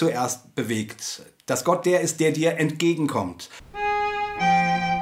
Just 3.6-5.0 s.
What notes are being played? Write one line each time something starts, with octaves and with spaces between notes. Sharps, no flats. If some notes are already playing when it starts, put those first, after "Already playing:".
G#4
F3 G5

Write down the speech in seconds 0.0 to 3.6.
zuerst bewegt. Dass Gott der ist, der dir entgegenkommt.